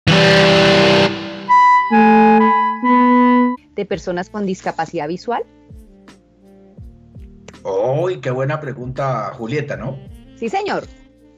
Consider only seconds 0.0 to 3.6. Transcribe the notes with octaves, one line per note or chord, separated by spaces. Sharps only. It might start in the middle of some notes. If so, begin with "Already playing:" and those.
E3 G3
B5
A3 G#5
B5
B3 B5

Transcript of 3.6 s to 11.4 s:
de personas con discapacidad visual? ¡Uy, qué buena pregunta, Julieta, ¿no? Sí, señor.